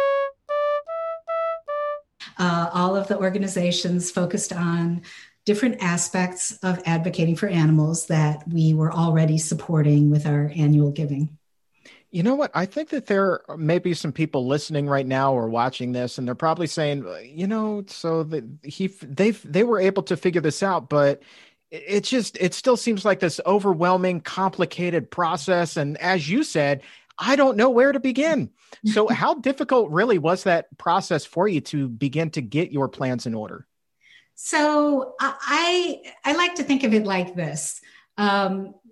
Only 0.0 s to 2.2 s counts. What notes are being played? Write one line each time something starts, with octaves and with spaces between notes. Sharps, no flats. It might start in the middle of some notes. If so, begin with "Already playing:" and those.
Already playing: C#5
D5
E5
E5
D5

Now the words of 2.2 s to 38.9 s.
uh, all of the organizations focused on different aspects of advocating for animals that we were already supporting with our annual giving. You know what? I think that there may be some people listening right now or watching this, and they're probably saying, you know, so the, he they they were able to figure this out, but it just it still seems like this overwhelming, complicated process. And as you said, I don't know where to begin. So, how difficult really was that process for you to begin to get your plans in order? So, I I like to think of it like this. Um,